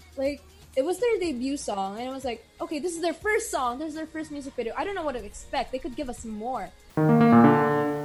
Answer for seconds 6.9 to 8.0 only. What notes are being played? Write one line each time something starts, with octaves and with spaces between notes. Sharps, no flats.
D#3
A#3
A#3
A#2
D3